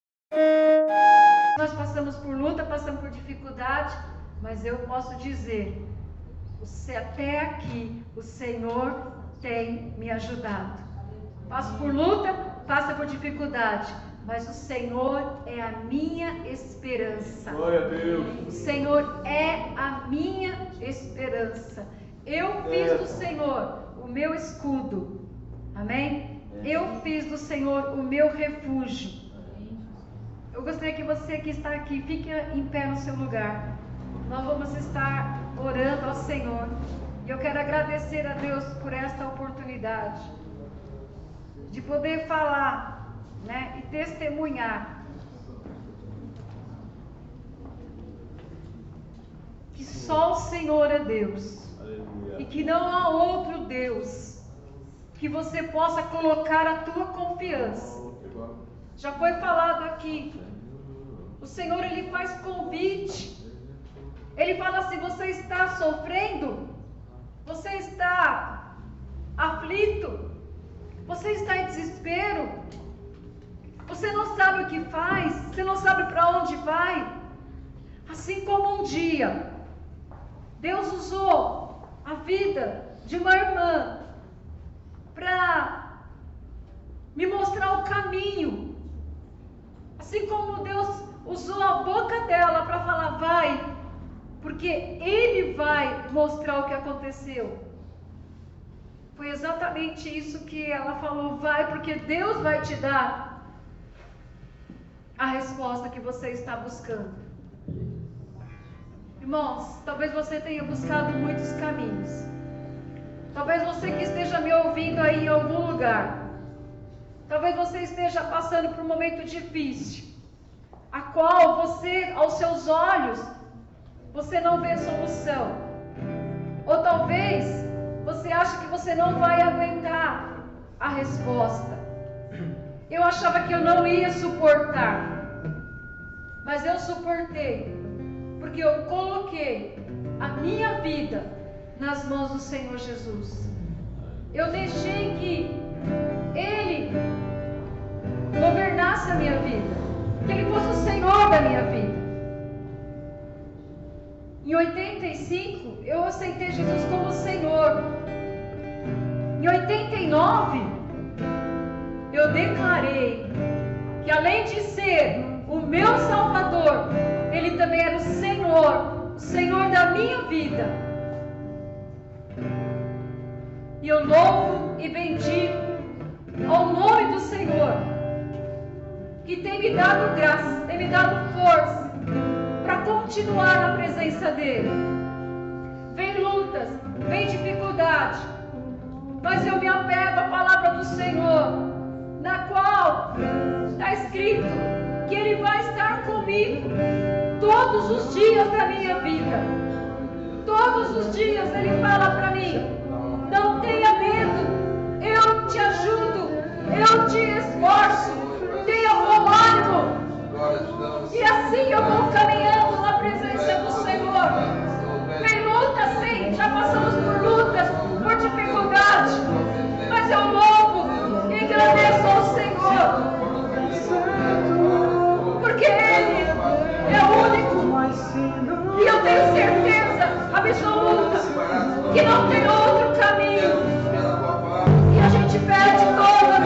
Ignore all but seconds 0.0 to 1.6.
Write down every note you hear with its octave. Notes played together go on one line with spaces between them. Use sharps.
D#4
G#5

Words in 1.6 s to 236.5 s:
nós passamos por luta, passamos por dificuldade, mas eu posso dizer, até aqui o Senhor tem me ajudado. Passo por luta, passa por dificuldade, mas o Senhor é a minha esperança. Glória a Deus. O Senhor é a minha esperança. Eu fiz do Senhor o meu escudo. Amém? Eu fiz do Senhor o meu refúgio. Eu gostaria que você que está aqui fique em pé no seu lugar. Nós vamos estar orando ao Senhor. E eu quero agradecer a Deus por esta oportunidade de poder falar né, e testemunhar que só o Senhor é Deus Aleluia. e que não há outro Deus que você possa colocar a tua confiança. Já foi falado aqui. O Senhor ele faz convite. Ele fala assim: você está sofrendo? Você está aflito? Você está em desespero? Você não sabe o que faz, você não sabe para onde vai. Assim como um dia Deus usou a vida de uma irmã para me mostrar o caminho. Assim como Deus usou a boca dela para falar, vai, porque Ele vai mostrar o que aconteceu. Foi exatamente isso que ela falou, vai, porque Deus vai te dar a resposta que você está buscando. Irmãos, talvez você tenha buscado muitos caminhos. Talvez você que esteja me ouvindo aí em algum lugar. Talvez você esteja passando por um momento difícil, a qual você, aos seus olhos, você não vê solução. Ou talvez você acha que você não vai aguentar a resposta. Eu achava que eu não ia suportar, mas eu suportei porque eu coloquei a minha vida nas mãos do Senhor Jesus. Eu deixei que Ele governasse a minha vida, que Ele fosse o Senhor da minha vida. Em 85, eu aceitei Jesus como Senhor. Em 89, eu declarei que além de ser o meu Salvador, Ele também era o Senhor, o Senhor da minha vida. E eu louvo e bendigo ao nome do Senhor, que tem me dado graça, tem me dado força para continuar na presença dEle. Vem lutas, vem dificuldade, mas eu me apego à palavra do Senhor, na qual está escrito que Ele vai estar comigo todos os dias da minha vida. Todos os dias Ele fala para mim: não tenha medo, eu te ajudo, eu te esforço, tenha bom ânimo. E assim eu vou caminhando na presença do Senhor. Tem luta, sim, já passamos por lutas, por dificuldades, mas eu louvo e agradeço ao Senhor porque Ele é o único. E eu tenho certeza absoluta que não tem outro caminho. E a gente pede todas